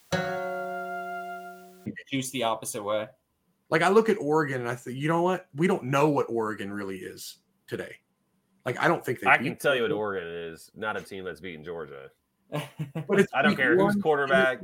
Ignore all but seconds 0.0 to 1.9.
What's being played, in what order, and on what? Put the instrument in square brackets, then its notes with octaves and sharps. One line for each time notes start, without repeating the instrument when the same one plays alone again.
[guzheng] F#3 [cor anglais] F5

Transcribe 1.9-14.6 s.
would juice the opposite way. Like I look at Oregon and I think, you know what? We don't know what Oregon really is today. Like I don't think they. I beat can tell you what. Oregon is, not a team that's beating Georgia. But it's I don't week care who's quarterback.